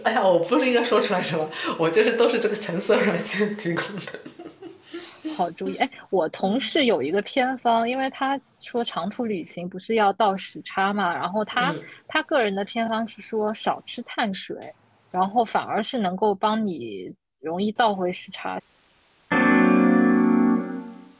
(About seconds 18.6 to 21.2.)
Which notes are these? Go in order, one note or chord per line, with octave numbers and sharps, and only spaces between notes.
F#3 A#3 C4 D4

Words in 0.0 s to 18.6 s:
哎呀，我不是应该说出来什么？我就是都是这个橙色软件提供的。好主意哎！我同事有一个偏方，因为他说长途旅行不是要倒时差嘛，然后他他个人的偏方是说少吃碳水，然后反而是能够帮你容易倒回时差。